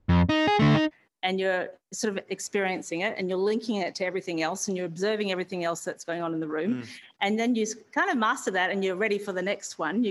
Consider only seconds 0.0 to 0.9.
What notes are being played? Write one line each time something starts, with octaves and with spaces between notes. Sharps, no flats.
F2
D#4
G#4
D3 A3
D#4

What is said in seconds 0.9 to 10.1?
and you're sort of experiencing it and you're linking it to everything else and you're observing everything else that's going on in the room mm. and then you kind of master that and you're ready for the next one you